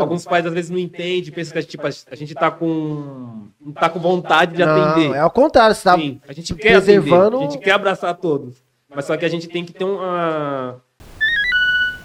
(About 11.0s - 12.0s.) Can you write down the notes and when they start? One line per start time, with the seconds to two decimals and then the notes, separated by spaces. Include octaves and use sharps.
11.21 A6
11.28 A#6
11.36 G#6
11.44 B6
11.52 F#6